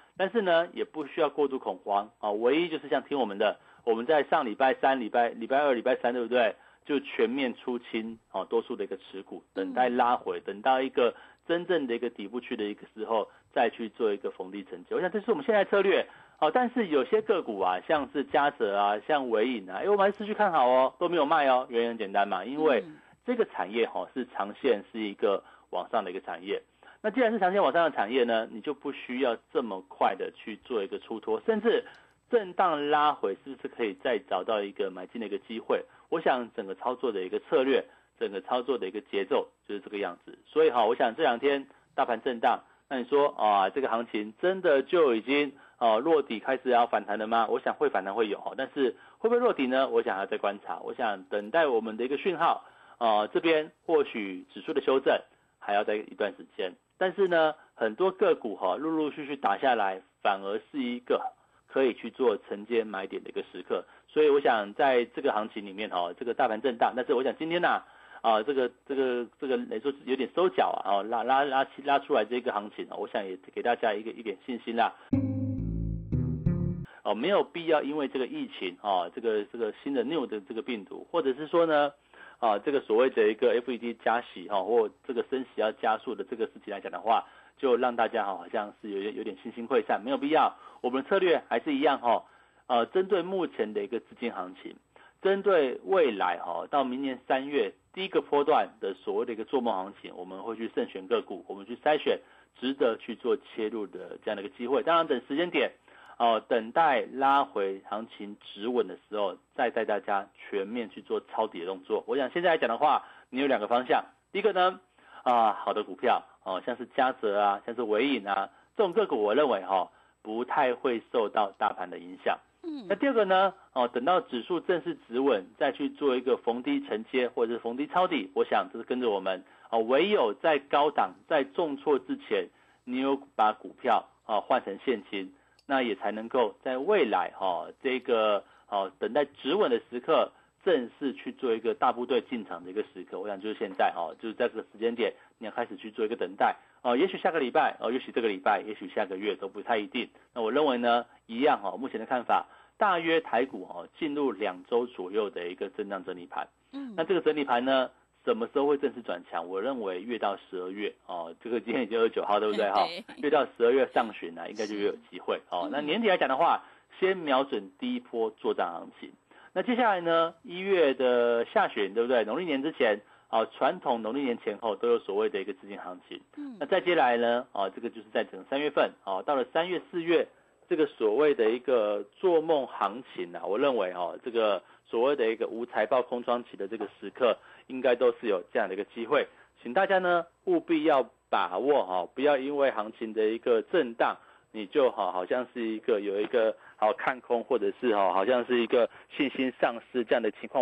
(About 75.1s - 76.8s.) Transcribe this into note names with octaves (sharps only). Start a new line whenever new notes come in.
G#2 C4 C#4
A1
D#2 B2
G1 C#3 F3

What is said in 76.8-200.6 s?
哦，没有必要因为这个疫情啊，这个这个新的 new 的这个病毒，或者是说呢。啊，这个所谓的一个 FED 加息哈，或这个升息要加速的这个事情来讲的话，就让大家哈好像是有有点信心溃散，没有必要。我们的策略还是一样哈，呃，针对目前的一个资金行情，针对未来哈到明年三月第一个波段的所谓的一个做梦行情，我们会去慎选个股，我们去筛选值得去做切入的这样的一个机会。当然，等时间点。哦，等待拉回行情止稳的时候，再带大家全面去做抄底的动作。我想现在来讲的话，你有两个方向。第一个呢，啊，好的股票，哦，像是嘉泽啊，像是伟影啊，这种个股，我认为哈，不太会受到大盘的影响。嗯。那第二个呢，哦，等到指数正式止稳，再去做一个逢低承接或者是逢低抄底，我想这是跟着我们。哦，唯有在高档在重挫之前，你有把股票啊换成现金。那也才能够在未来哈这个哦等待止稳的时刻，正式去做一个大部队进场的一个时刻。我想就是现在哈，就是在这个时间点，你要开始去做一个等待哦。也许下个礼拜哦，也许这个礼拜，也许下个月都不太一定。那我认为呢，一样哈，目前的看法，大约台股哈进入两周左右的一个震荡整理盘。嗯，那这个整理盘呢？什么时候会正式转强？我认为越到十二月哦，这个今天已经二十九号，对不对 哈？越到十二月上旬呢，应该就越有机会哦。那年底来讲的话，先瞄准第一波作战行情。那接下来呢，一月的下旬，对不对？农历年之前啊，传统农历年前后都有所谓的一个资金行情。嗯。那再接下来呢，啊，这个就是在整三月份啊，到了三月四月，这个所谓的一个做梦行情啊，我认为哦，这个所谓的一个无财报空窗期的这个时刻。应该都是有这样的一个机会，请大家呢务必要把握哈，不要因为行情的一个震荡，你就好好像是一个有一个好看空，或者是哈好像是一个信心丧失这样的情况。